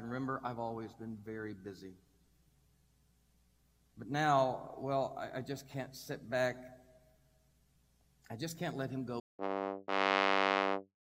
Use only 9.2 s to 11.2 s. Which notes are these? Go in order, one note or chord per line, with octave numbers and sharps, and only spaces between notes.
G2
G2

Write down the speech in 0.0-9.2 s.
remember, I've always been very busy. But now, well, I, I just can't sit back. I just can't let him go